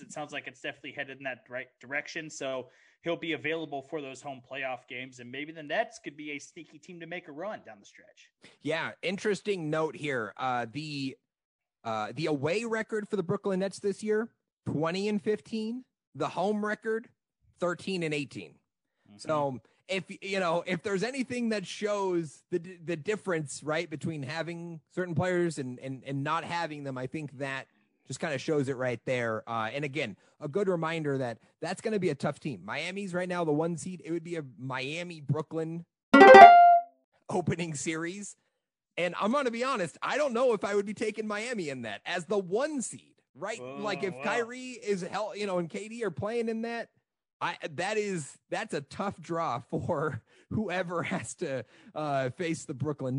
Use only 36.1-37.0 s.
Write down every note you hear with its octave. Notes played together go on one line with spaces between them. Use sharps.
C#4
G4
C5
G4
F5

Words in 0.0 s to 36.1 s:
It sounds like it's definitely headed in that right direction. So he'll be available for those home playoff games. And maybe the Nets could be a sneaky team to make a run down the stretch. Yeah. Interesting note here. Uh, the, uh, the away record for the Brooklyn Nets this year, 20 and 15. The home record, 13 and 18. Mm-hmm. So if you know if there's anything that shows the the difference right between having certain players and and and not having them, I think that just kind of shows it right there. Uh, and again, a good reminder that that's going to be a tough team. Miami's right now the one seed. It would be a Miami Brooklyn